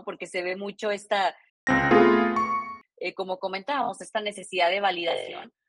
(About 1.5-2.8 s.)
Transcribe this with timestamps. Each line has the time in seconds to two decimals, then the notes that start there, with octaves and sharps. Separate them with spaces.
1.67 C#2 C4 A#6
1.90 A3 B3 F4 G#4
2.36 C#6